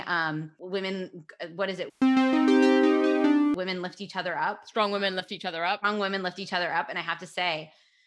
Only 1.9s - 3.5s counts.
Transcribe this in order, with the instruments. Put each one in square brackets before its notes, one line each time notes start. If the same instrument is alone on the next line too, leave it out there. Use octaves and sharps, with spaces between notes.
[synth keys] C4
C4
D#4
G4
G4
D#4
D#4
D4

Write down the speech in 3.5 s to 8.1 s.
Women lift each other up. Strong women lift each other up. Strong women lift each other up. And I have to say,